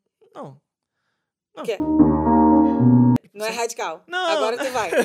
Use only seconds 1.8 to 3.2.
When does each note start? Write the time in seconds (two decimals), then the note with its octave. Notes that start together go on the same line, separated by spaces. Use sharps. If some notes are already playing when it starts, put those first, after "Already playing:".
Already playing: D#2 D#4
1.99 D#2
2.26 A#3
2.52 C#4
2.79 B2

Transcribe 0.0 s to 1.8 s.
Não. Não?